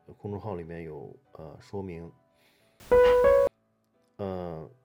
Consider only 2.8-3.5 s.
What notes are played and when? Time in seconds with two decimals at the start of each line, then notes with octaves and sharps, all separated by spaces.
2.92 B4
3.24 C#5